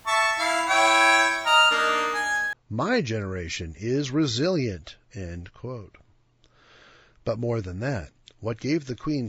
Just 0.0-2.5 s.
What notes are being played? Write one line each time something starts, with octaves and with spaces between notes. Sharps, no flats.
E5 A5 C#6
E4 F5
E4 C#5 G5
D#5 A#5 F6
A#3 D4 D#4
G#5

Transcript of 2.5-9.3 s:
my generation, is resilient. But more than that, what gave the Queen